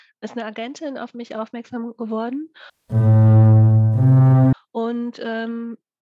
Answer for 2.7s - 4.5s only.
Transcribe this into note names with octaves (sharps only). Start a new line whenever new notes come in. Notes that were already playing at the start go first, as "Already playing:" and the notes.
A2
C3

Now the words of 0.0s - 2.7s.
ist eine Agentin auf mich aufmerksam geworden